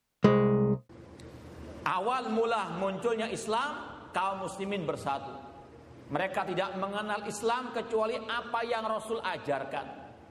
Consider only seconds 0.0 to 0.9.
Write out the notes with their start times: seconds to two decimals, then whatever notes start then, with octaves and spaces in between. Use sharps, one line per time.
0.24 C2 G#3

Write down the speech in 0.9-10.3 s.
Awal mula munculnya Islam, kaum muslimin bersatu. Mereka tidak mengenal Islam kecuali apa yang Rasul ajarkan.